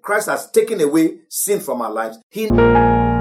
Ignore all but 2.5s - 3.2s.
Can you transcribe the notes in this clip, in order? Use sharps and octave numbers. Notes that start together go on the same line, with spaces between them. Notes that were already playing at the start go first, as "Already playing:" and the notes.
Already playing: A#1 A#2 F3 G#3
A#4
G#5